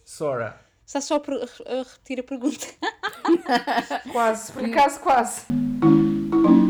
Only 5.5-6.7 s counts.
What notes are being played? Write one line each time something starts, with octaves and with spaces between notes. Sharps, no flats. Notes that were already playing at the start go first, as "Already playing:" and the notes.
Already playing: D#3 G#3 B3
D#3 G#3 C#4 E4
E4
F#3 A#3 C#4 D#4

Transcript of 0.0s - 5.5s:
Sora. Está só a, per- a repetir a pergunta. Quase, por acaso quase.